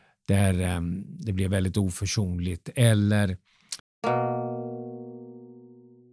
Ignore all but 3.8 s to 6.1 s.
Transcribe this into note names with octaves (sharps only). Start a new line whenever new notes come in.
B2 A#3